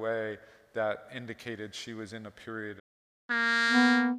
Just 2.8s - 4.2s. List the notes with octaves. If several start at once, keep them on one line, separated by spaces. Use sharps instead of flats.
A#3
B3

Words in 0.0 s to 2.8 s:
way that indicated she was in a period